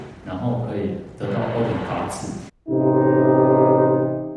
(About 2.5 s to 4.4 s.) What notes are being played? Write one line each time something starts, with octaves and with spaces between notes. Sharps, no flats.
A1 C3 D#4